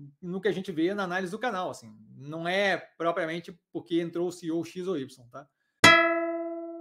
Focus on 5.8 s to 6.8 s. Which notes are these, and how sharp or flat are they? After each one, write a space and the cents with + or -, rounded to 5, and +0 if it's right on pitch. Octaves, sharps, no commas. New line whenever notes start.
E4 +30 E5 -15